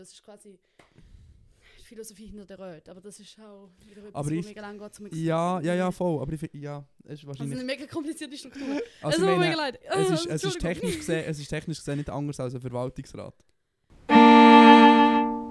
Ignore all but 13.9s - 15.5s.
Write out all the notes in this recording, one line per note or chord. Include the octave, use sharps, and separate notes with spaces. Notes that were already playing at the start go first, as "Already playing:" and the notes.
A#3 D4